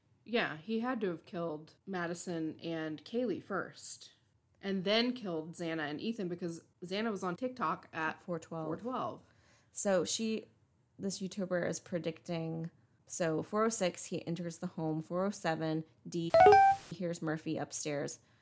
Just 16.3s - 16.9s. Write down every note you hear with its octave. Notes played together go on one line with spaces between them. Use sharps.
E5
F#5
G#4
G5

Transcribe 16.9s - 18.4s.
hears Murphy upstairs